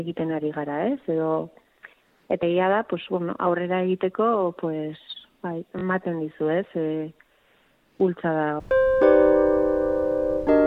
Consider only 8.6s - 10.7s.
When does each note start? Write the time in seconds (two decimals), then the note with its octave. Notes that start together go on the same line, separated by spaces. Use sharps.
8.71 C5
9.01 D#4 G4 B4 C5 D5
10.47 D4 F#4 G4 A#4 D#5